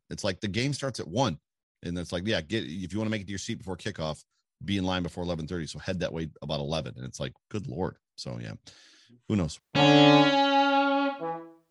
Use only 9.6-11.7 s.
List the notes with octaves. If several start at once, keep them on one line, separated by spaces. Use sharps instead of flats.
D3 C#4
E3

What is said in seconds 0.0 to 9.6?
It's like the game starts at one, and it's like yeah, get if you want to make it to your seat before kickoff, be in line before eleven thirty. So head that way about eleven, and it's like good lord. So yeah, who knows?